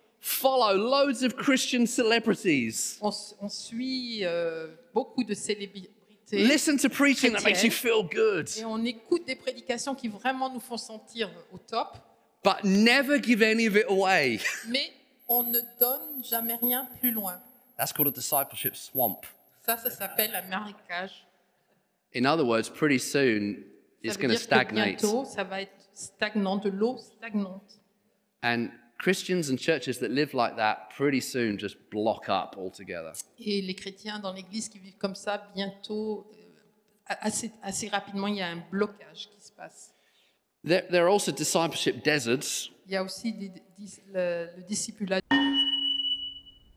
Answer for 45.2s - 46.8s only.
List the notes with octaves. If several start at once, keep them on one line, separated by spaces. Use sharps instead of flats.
C#4 F#7